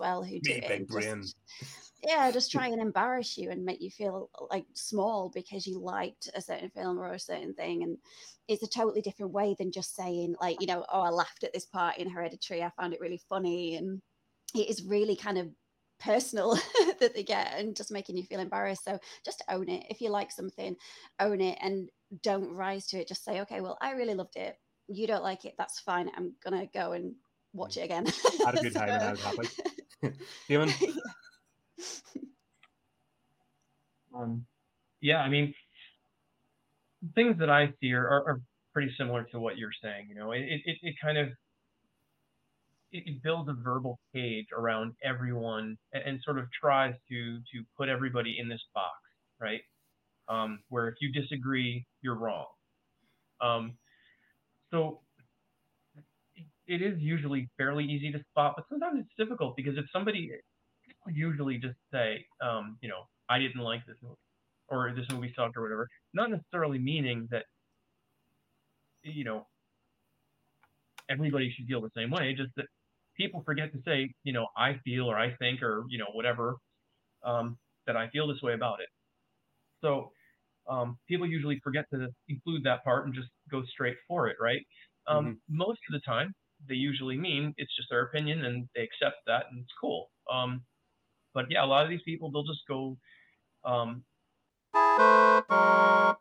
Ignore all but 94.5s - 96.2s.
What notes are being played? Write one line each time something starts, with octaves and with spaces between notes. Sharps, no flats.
E4 G#4 A5
A3 B4 C5
F#3 G#3 A#4 C#6